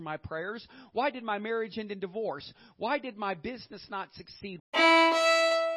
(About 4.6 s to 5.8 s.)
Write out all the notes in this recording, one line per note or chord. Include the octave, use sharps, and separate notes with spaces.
E4
E5